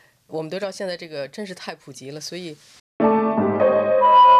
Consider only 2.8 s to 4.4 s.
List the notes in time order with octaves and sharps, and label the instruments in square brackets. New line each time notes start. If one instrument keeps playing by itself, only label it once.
[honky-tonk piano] A3 D5 A5
G#2 G4
C5 C#5 D#5
[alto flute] B5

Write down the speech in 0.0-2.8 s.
我们都知道现在这个真是太普及了，所以